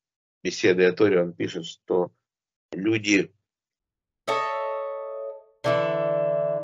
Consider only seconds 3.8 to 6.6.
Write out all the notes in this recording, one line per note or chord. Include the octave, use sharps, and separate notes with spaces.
A4 C#5 D#5 E5
D3 E3 E4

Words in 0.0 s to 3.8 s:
беседы о Торе, он пишет, что люди,